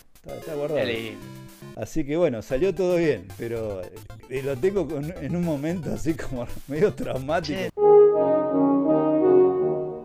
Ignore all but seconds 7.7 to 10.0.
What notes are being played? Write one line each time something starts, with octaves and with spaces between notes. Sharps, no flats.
D#2 D#3 G#4
F#2 C#3 D#4
F#2 D#3 C#4
D#2 D#3 D#4
F#2 C#3 F#4
D#2 D#3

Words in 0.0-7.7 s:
Está, está guardada. Qué lindo. Así que bueno, salió todo bien, pero eh, lo tengo con- en un momento así como medio traumático Che.